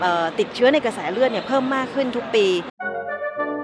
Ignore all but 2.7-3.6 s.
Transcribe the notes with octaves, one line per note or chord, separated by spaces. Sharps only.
F#2 C#3 G#3 F#5
F5
D5
D5
B2 A3 D4 D5